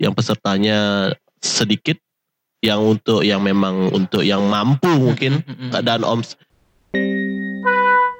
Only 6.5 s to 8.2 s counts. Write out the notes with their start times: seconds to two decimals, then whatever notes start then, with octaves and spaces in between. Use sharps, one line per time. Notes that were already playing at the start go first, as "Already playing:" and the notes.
6.94 G3 C4 A#6
7.64 B4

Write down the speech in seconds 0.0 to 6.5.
yang pesertanya sedikit yang untuk yang memang untuk yang mampu mungkin Mm-mm. dan om